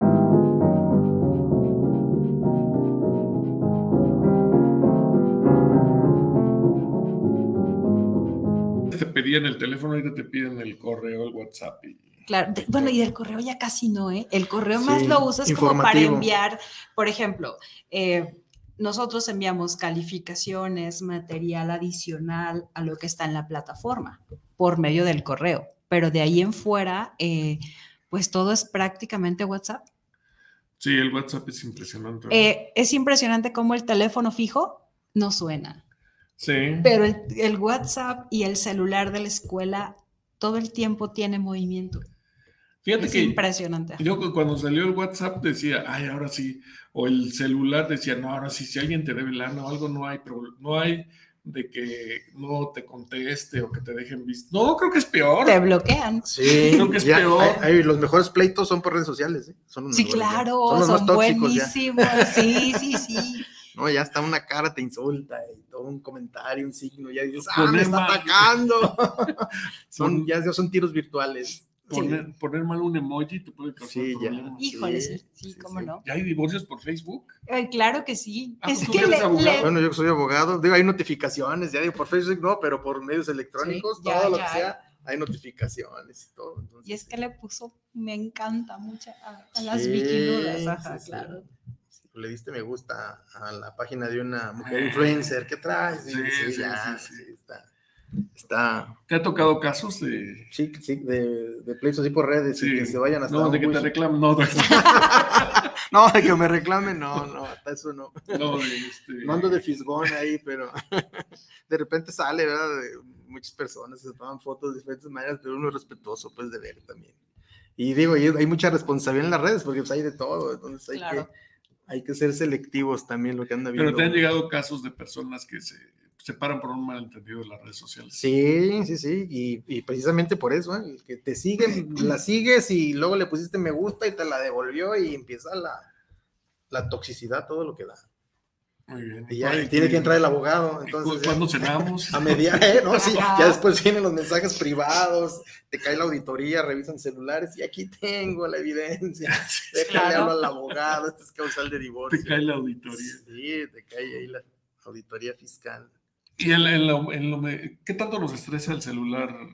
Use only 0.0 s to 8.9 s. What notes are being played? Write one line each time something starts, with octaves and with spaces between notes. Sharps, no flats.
G#2 D#3 G3 B3 E4
D3 F3 G#3 B3
F#2 D#3 F#3 A#3 D#4
G2 D3 G3 B3
D#2 C#3 F#3
C2 B2 F#3 A3 C4
C#3 E3 G3 A#3
D2 D3 G3 A#3
C3 D#3 F#3 A#3 D#4
C3 F3 A#3 D4 G4
B2 F#3 A#3 D#4 G#4
C3 E3 G#3
G#2 D#3 G#3
D#2 C#3 E3 G3 B3
D#3 G3 C4
C#3 F3 A#3
D#3 F#3 A3 C4
A#2 G3 B3
D2 C#3 E3 G3 B3
C3 D#3 F#3 B3
F2 D3 F3 G#3 C#4
C3 F3 A3
C#2 C#3 E3 G#3
D#3 F#3 A3
A2 F3 G#3 C#4 F#4
F#2 D#3 G3 A#3 C#4
G#2 F3 G#3 B3
E2 B2 G#3 C4
G#2 D#3 G#3
B2 G3